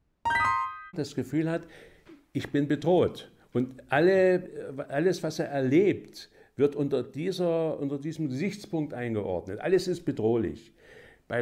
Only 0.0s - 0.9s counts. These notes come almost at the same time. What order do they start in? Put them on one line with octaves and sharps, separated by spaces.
A#5 G6 B6 D#6 C6